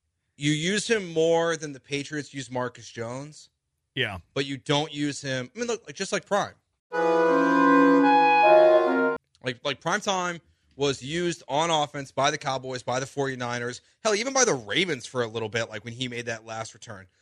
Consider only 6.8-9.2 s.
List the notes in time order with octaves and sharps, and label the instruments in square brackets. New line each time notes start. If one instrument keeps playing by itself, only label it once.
[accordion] E3 F3 B4 [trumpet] G#4
[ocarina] C#4 [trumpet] C5
[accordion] E3 B4 [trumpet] G#5
[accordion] D#3 F#3 F4 [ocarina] D#5
[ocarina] C4 [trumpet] A#4